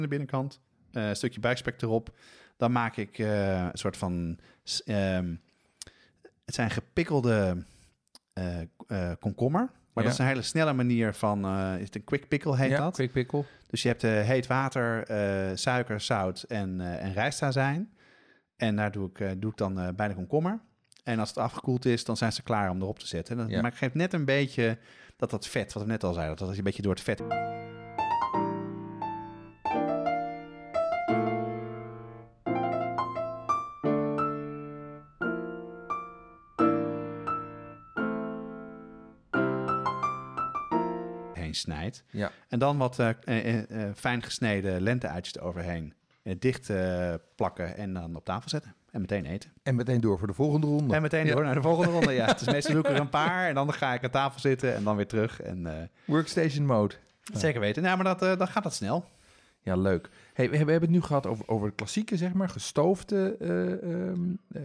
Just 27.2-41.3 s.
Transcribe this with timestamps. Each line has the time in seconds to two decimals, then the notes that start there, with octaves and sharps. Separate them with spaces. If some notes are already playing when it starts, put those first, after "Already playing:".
Already playing: A2 E3 A#3
27.31 F5
27.98 A5
28.11 A#5
28.21 C6
28.33 A2 E3 G3 D4 A#5
29.02 A5
29.65 A5
29.71 E3 A#3 D4 G5
29.88 E5
30.06 F5
30.74 E5
30.92 F5
31.08 A#2 A3 E4 F5
31.26 F5
32.46 A#2 F3 C4 E4 F5
32.55 G5
32.63 F5
32.72 E5
32.81 F5
32.98 C6
33.16 E5
33.49 D6
33.83 D3 A3 D4
34.18 E6
35.21 F3 A#3 E4 F6
35.90 D6
36.59 A2 E3 A#3 D4 E6
37.27 E6
37.96 E3 A3 C4 E4 F6
39.34 C3 G3 C4 E4 F6
39.68 E6
39.86 C6
40.03 D6
40.37 E6
40.55 D6
40.71 F3 A#3 E4 A#5